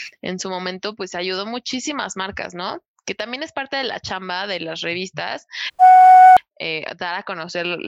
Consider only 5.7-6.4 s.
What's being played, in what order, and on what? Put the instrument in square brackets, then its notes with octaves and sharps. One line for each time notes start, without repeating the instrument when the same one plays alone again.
[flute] F#5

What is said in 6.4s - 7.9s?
eh, dar a conocer